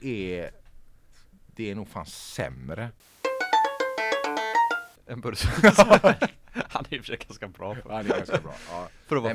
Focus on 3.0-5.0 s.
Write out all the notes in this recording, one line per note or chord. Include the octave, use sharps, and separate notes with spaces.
C5
F#5
A5
C#5
C5
A3
C#5
D3
A3
A#5
F5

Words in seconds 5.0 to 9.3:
En Bursen? Han är i och för sig ganska bra på det. Ja, det är ganska bra. Ja. För att vara